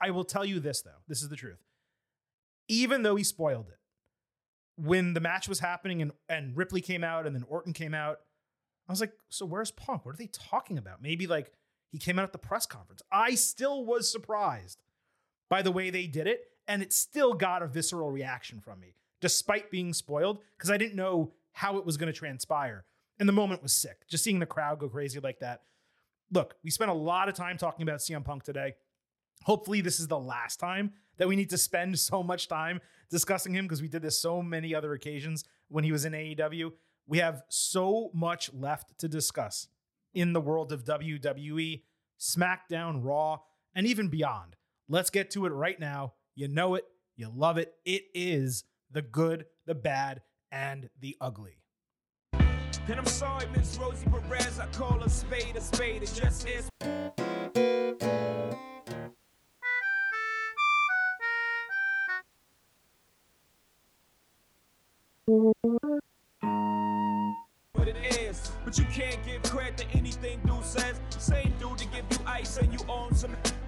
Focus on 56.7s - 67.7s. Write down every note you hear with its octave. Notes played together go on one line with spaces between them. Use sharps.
F#2 D4
F3 G#3 B3 C#4 E4
A#3 F#4 B4
G2 A#2 A3 G#4 B4
C4
D#2 A#2
B4
G5
A4
D6
F#5
A#4
G5
F#4
A3
A#3
D4
G#2 C#3 G#3 A#5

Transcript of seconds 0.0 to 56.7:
I will tell you this though. This is the truth. Even though he spoiled it, when the match was happening and and Ripley came out and then Orton came out, I was like, "So where's Punk? What are they talking about?" Maybe like he came out at the press conference. I still was surprised by the way they did it, and it still got a visceral reaction from me, despite being spoiled, because I didn't know how it was going to transpire. And the moment was sick. Just seeing the crowd go crazy like that. Look, we spent a lot of time talking about CM Punk today. Hopefully, this is the last time that we need to spend so much time discussing him because we did this so many other occasions when he was in AEW. We have so much left to discuss in the world of WWE, SmackDown, Raw, and even beyond. Let's get to it right now. You know it, you love it. It is the good, the bad, and the ugly. And I'm sorry, Miss Rosie Perez, I call a spade a spade, it just is